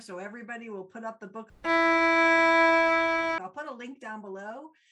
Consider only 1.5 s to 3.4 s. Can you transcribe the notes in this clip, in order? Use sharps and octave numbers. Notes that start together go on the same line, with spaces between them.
E4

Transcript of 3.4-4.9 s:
I'll put a link down below,